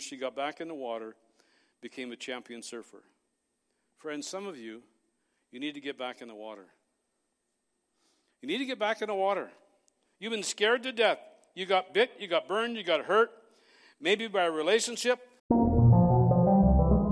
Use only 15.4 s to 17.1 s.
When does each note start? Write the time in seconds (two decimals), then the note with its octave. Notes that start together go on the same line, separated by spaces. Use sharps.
15.50 A#3
15.63 E1
15.78 A#2
15.92 F3
16.10 B2
16.31 F3
16.47 G3
16.62 C2
16.79 E3
16.91 G#3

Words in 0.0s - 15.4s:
She got back in the water, became a champion surfer. Friends, some of you, you need to get back in the water. You need to get back in the water. You've been scared to death. You got bit, you got burned, you got hurt, maybe by a relationship.